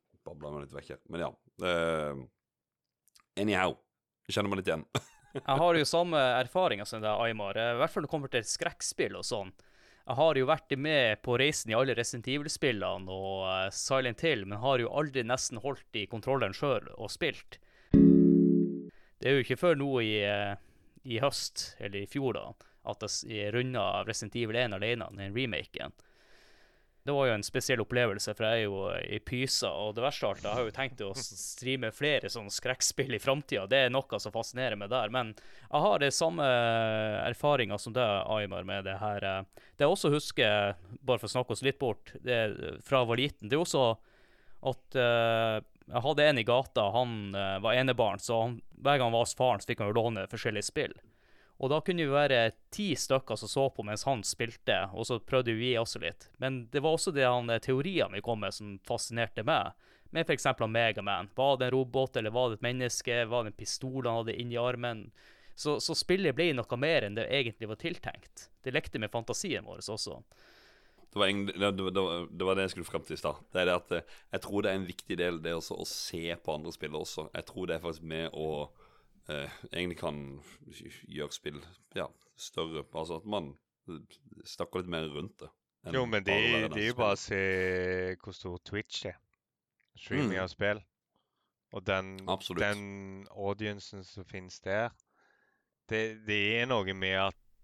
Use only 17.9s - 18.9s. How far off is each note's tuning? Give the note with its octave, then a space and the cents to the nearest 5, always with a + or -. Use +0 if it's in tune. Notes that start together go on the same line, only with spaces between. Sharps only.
F3 +0 G#3 +20 C#4 +0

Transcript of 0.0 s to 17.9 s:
Babla meg litt vekk her. Men ja. Uh, anyhow. Kjenner meg litt igjen. Jeg har jo samme erfaringer som deg, Aymar. I hvert fall når det kommer til skrekkspill og sånn. Jeg har jo vært med på reisen i alle Resident Evil-spillene og uh, Silent Hill, men har jo aldri nesten holdt i kontrolleren sjøl og spilt.